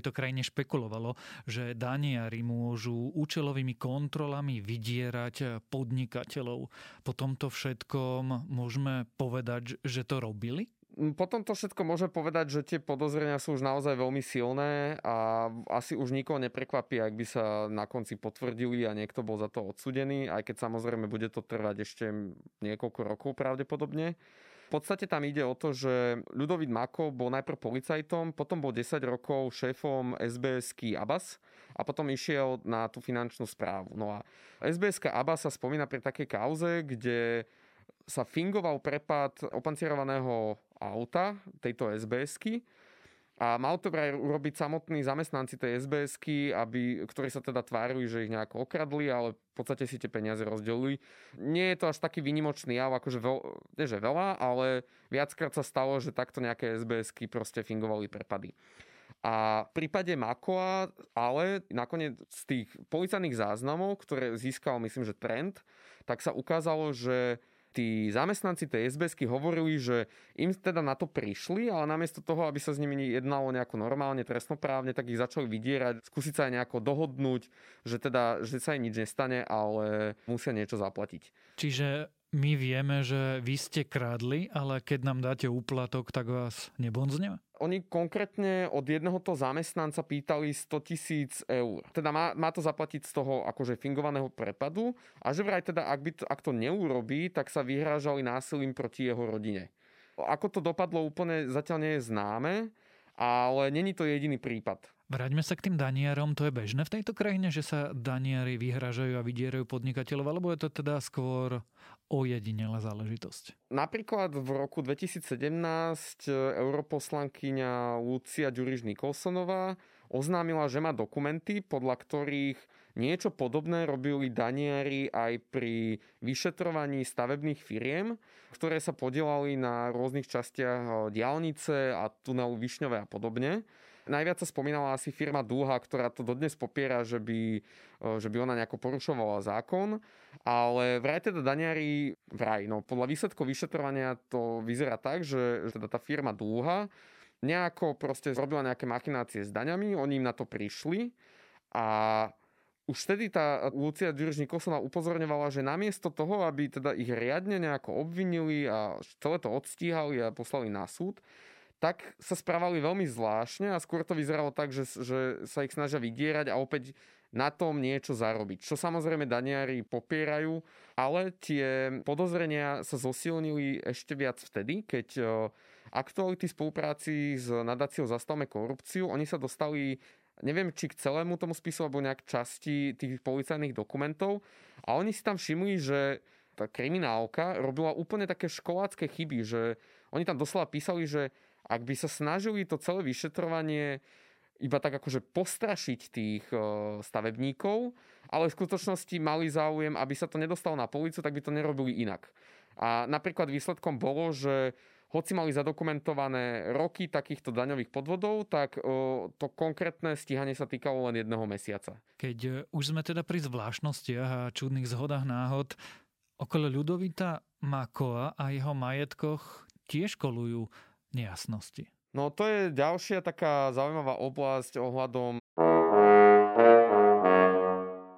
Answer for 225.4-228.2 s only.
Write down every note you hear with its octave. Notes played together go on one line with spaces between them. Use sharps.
E2
G#2
A#2
G#2
F#2
F#2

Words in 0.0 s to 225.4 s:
tejto krajine špekulovalo, že daniari môžu účelovými kontrolami vydierať podnikateľov. Po tomto všetkom môžeme povedať, že to robili? Potom to všetko môže povedať, že tie podozrenia sú už naozaj veľmi silné a asi už nikoho neprekvapí, ak by sa na konci potvrdili a niekto bol za to odsudený, aj keď samozrejme bude to trvať ešte niekoľko rokov pravdepodobne podstate tam ide o to, že Ľudovít Mako bol najprv policajtom, potom bol 10 rokov šéfom SBS-ky Abbas a potom išiel na tú finančnú správu. No a SBS-ka sa spomína pri takej kauze, kde sa fingoval prepad opancierovaného auta tejto SBS-ky a mal to vraj urobiť samotní zamestnanci tej sbs aby, ktorí sa teda tvárili, že ich nejako okradli, ale v podstate si tie peniaze rozdelili. Nie je to až taký výnimočný jav, akože veľ, nie že veľa, ale viackrát sa stalo, že takto nejaké sbs proste fingovali prepady. A v prípade Makoa, ale nakoniec z tých policajných záznamov, ktoré získal, myslím, že trend, tak sa ukázalo, že tí zamestnanci tej SBSky hovorili, že im teda na to prišli, ale namiesto toho, aby sa s nimi jednalo nejako normálne, trestnoprávne, tak ich začali vydierať, skúsiť sa aj nejako dohodnúť, že teda, že sa im nič nestane, ale musia niečo zaplatiť. Čiže my vieme, že vy ste kradli, ale keď nám dáte úplatok, tak vás nebonzneme? Oni konkrétne od jedného toho zamestnanca pýtali 100 tisíc eur. Teda má, má to zaplatiť z toho akože fingovaného prepadu a že vraj teda, ak, by to, ak to neurobí, tak sa vyhrážali násilím proti jeho rodine. Ako to dopadlo úplne zatiaľ nie je známe, ale není to jediný prípad. Vráťme sa k tým danierom. To je bežné v tejto krajine, že sa daniari vyhražajú a vydierajú podnikateľov, alebo je to teda skôr ojedinelá záležitosť? Napríklad v roku 2017 europoslankyňa Lucia Ďuriž Nikolsonová oznámila, že má dokumenty, podľa ktorých niečo podobné robili daniari aj pri vyšetrovaní stavebných firiem, ktoré sa podielali na rôznych častiach diálnice a tunelu Višňové a podobne. Najviac sa spomínala asi firma Dúha, ktorá to dodnes popiera, že by, e, že by ona nejako porušovala zákon, ale vraj teda daňari, vraj, no podľa výsledkov vyšetrovania to vyzerá tak, že, že teda tá firma Dúha nejako proste zrobila nejaké machinácie s daňami, oni im na to prišli a už vtedy tá Lucia Ďuriž Nikolsonová upozorňovala, že namiesto toho, aby teda ich riadne nejako obvinili a celé to odstíhali a poslali na súd, tak sa správali veľmi zvláštne a skôr to vyzeralo tak, že, že sa ich snažia vydierať a opäť na tom niečo zarobiť. Čo samozrejme daniari popierajú, ale tie podozrenia sa zosilnili ešte viac vtedy, keď e, aktuality spolupráci s nadáciou Zastavme korupciu, oni sa dostali neviem, či k celému tomu spisu, alebo nejak časti tých policajných dokumentov a oni si tam všimli, že tá kriminálka robila úplne také školácké chyby, že oni tam doslova písali, že ak by sa snažili to celé vyšetrovanie iba tak akože postrašiť tých stavebníkov, ale v skutočnosti mali záujem, aby sa to nedostalo na policiu, tak by to nerobili inak. A napríklad výsledkom bolo, že hoci mali zadokumentované roky takýchto daňových podvodov, tak to konkrétne stíhanie sa týkalo len jedného mesiaca. Keď e, už sme teda pri zvláštnostiach a čudných zhodách náhod, okolo Ľudovita Makoa a jeho majetkoch tiež kolujú nejasnosti. No to je ďalšia taká zaujímavá oblasť ohľadom